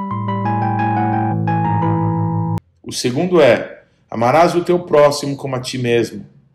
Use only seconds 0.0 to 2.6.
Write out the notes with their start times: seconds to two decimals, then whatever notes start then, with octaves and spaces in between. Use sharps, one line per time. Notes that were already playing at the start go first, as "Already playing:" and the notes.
Already playing: G3 B5
0.11 A2 C6
0.28 G3 B5
0.45 A2 G#5
0.62 A2 G5
0.79 A2 G#5
0.97 A2 F#5
1.13 A2 G5
1.31 E3
1.48 E3 G#5
1.65 G#2 A#5
1.82 E3 B5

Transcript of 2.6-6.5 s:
O segundo é: amarás o teu próximo como a ti mesmo.